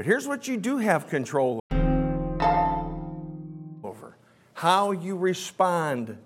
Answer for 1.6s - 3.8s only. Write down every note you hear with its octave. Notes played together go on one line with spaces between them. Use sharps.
D#1 D#3 F3 C4
C#3 A4 F5